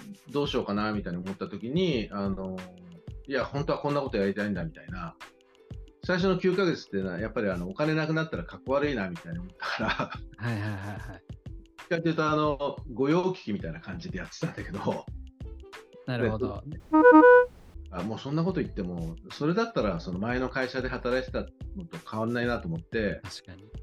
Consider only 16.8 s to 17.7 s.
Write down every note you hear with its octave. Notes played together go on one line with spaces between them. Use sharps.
D#4
B4
D#4
B4